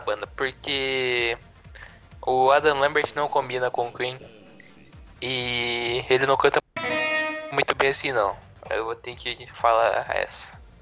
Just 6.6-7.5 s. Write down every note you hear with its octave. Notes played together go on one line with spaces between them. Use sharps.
E4
B3
D#4